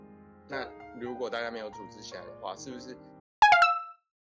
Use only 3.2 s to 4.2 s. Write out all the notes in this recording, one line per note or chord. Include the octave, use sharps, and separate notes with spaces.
G#5
F5
E6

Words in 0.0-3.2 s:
那如果大家没有组织起来的话，是不是